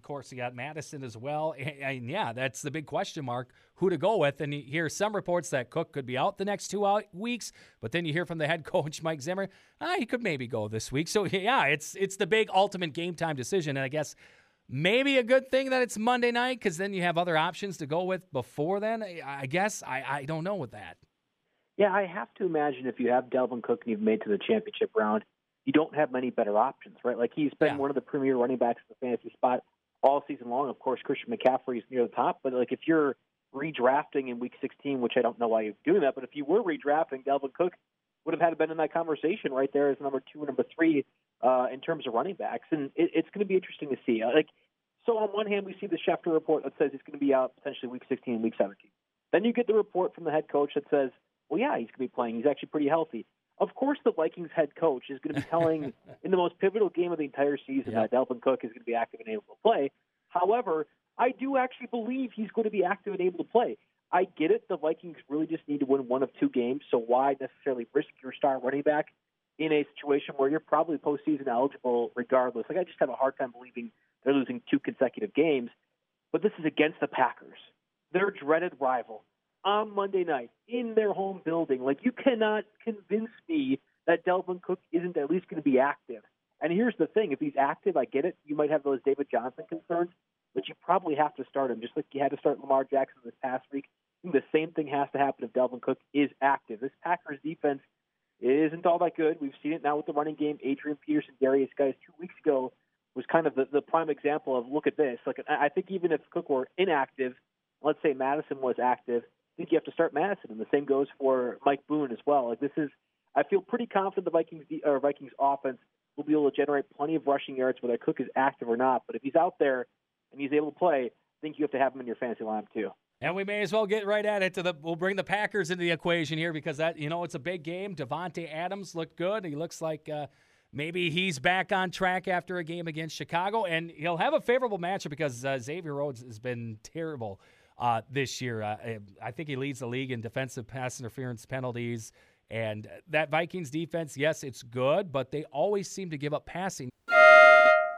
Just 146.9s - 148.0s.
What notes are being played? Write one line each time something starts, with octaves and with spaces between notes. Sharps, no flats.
D#5 F5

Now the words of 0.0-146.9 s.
course you got Madison as well. And, and, yeah, that's the big question mark: who to go with. And you hear some reports that Cook could be out the next two out weeks, but then you hear from the head coach Mike Zimmer, ah, he could maybe go this week. So yeah, it's it's the big ultimate game time decision, and I guess maybe a good thing that it's Monday night because then you have other options to go with before then. I guess I I don't know with that. Yeah, I have to imagine if you have Dalvin Cook and you've made to the championship round, you don't have many better options, right? Like he's been yeah. one of the premier running backs in the fantasy spot all season long. Of course, Christian McCaffrey is near the top, but like if you're redrafting in week 16, which I don't know why you're doing that, but if you were redrafting, Dalvin Cook would have had been in that conversation right there as number two and number three uh, in terms of running backs, and it, it's going to be interesting to see. Uh, like, so on one hand, we see the Schefter report that says he's going to be out potentially week 16 and week 17. Then you get the report from the head coach that says well, yeah, he's going to be playing. He's actually pretty healthy. Of course, the Vikings head coach is going to be telling in the most pivotal game of the entire season Yep. that Dalvin Cook is going to be active and able to play. However, I do actually believe he's going to be active and able to play. I get it. The Vikings really just need to win one of two games, so why necessarily risk your star running back in a situation where you're probably postseason eligible regardless? Like I just have a hard time believing they're losing two consecutive games. But this is against the Packers, their dreaded rival on Monday night in their home building. Like you cannot convince me that Dalvin Cook isn't at least going to be active. And here's the thing: if he's active, I get it. You might have those David Johnson concerns, but you probably have to start him, just like you had to start Lamar Jackson this past week. The same thing has to happen if Dalvin Cook is active. This Packers defense isn't all that good. We've seen it now with the running game. Adrian Peterson, Derrius Guice two weeks ago was kind of the, the prime example of look at this. Like I think even if Cook were inactive, let's say Madison was active, think you have to start Madison, and the same goes for Mike Boone as well. Like this is, I feel pretty confident the Vikings or Vikings offense will be able to generate plenty of rushing yards whether Cook is active or not. But if he's out there and he's able to play, I think you have to have him in your fantasy lineup too. And we may as well get right at it. To the we'll bring the Packers into the equation here because that you know it's a big game. Davante Adams looked good. He looks like uh, maybe he's back on track after a game against Chicago, and he'll have a favorable matchup because uh, Xavier Rhodes has been terrible uh, this year. Uh, I think he leads the league in defensive pass interference penalties. And that Vikings defense, yes, it's good, but they always seem to give up passing